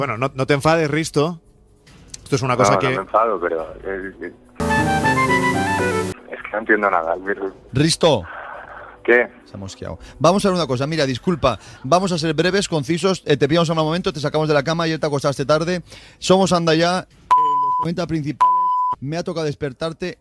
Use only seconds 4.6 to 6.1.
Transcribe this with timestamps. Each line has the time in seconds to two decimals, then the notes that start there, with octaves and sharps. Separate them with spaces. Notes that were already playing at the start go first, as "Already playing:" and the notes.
Already playing: E2 A3
4.69 A5
4.78 D#3
4.86 G5
5.03 C3 A5
5.16 C6
5.28 F#3 B5
5.42 B5
5.54 G2 G5
5.67 A5
5.79 F#3 B4
5.91 A4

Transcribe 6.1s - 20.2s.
que no entiendo nada. Risto. ¿Qué? Se ha mosqueado. Vamos a ver una cosa. Mira, disculpa. Vamos a ser breves, concisos. Eh, te pillamos a un momento, te sacamos de la cama. Ayer te acostaste tarde. Somos Anda ya. Eh, los 90 principales. Me ha tocado despertarte.